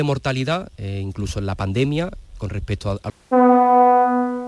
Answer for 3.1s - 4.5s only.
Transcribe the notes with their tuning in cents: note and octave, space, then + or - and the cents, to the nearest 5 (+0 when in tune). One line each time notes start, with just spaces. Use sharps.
B3 +5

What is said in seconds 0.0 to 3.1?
mortalidad, eh, incluso en la pandemia, con respecto a,